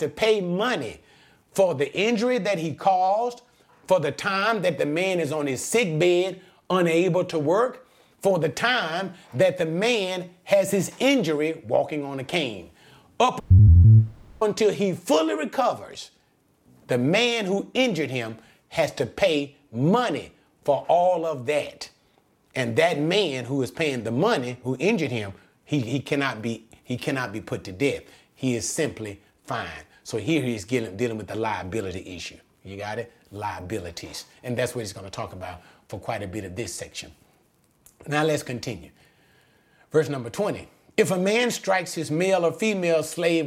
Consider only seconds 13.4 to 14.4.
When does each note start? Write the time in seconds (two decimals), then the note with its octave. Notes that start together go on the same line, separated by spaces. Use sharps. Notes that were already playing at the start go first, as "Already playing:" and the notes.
13.50 F#2
13.59 G#2
13.67 E2
13.75 F2
13.84 A2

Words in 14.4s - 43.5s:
until he fully recovers, the man who injured him has to pay money for all of that. And that man who is paying the money who injured him, he, he cannot be he cannot be put to death. He is simply fine. So here he is dealing, dealing with the liability issue. You got it? Liabilities. And that's what he's going to talk about for quite a bit of this section. Now let's continue. Verse number 20. If a man strikes his male or female slave